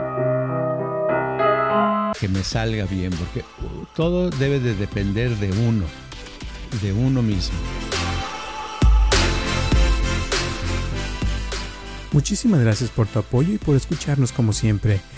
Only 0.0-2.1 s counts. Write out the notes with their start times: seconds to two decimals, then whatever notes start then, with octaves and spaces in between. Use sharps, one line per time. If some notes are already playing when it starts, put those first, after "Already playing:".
Already playing: C2 D#5
0.17 C3
0.48 E3
0.79 G3
1.09 C2
1.39 G#4 E5
1.46 D#5
1.54 E5
1.70 G#3
1.80 F5
1.85 E5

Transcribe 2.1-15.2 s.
que me salga bien, porque todo debe de depender de uno, de uno mismo. Muchísimas gracias por tu apoyo y por escucharnos como siempre,